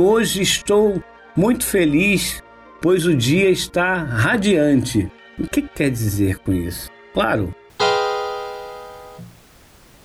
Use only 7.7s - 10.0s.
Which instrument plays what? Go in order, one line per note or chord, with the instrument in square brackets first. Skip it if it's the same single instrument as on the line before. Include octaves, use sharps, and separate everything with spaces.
[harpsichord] G#4 B4 C5 D#5 F5 G5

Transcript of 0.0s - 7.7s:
Hoje estou muito feliz, pois o dia está radiante. O que quer dizer com isso? Claro,